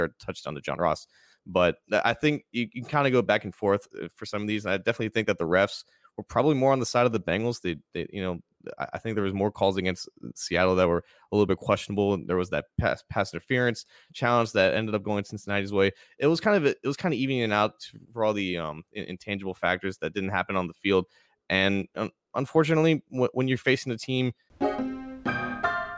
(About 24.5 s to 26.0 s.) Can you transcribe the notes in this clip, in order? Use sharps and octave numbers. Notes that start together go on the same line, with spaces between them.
C#4 F#4 G#4 D#5
C4
G#1 B2 D#6 G6 D7
E5 F5 C6 D6 F6 A6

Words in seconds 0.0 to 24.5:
yard touchdown to John Ross. But I think you, you kind of go back and forth uh, for some of these. I definitely think that the refs were probably more on the side of the Bengals. They, they you know, I think there was more calls against Seattle that were a little bit questionable. There was that pass, pass interference challenge that ended up going Cincinnati's way. It was kind of it was kind of evening out for all the um, intangible factors that didn't happen on the field. And unfortunately, when you're facing a team